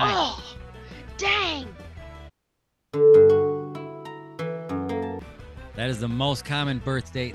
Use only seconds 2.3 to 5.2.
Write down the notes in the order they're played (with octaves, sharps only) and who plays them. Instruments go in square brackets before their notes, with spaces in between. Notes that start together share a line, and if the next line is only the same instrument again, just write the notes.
[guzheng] D3
G2
F#4
E4
A#5
E3
F#2
A#3
A5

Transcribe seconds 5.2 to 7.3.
That is the most common birth date